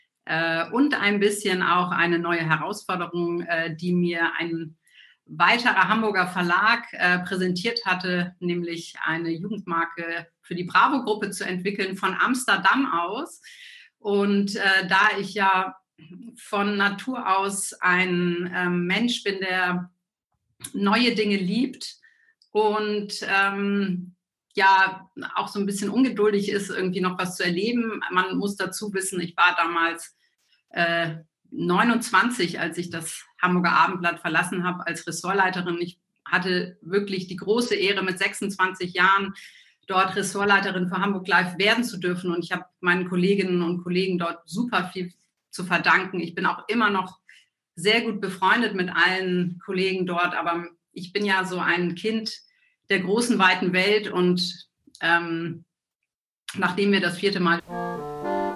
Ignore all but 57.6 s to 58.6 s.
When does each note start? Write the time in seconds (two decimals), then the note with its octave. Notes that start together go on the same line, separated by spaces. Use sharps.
57.68 F3 A#3
57.95 D3
58.22 G3 D4 F4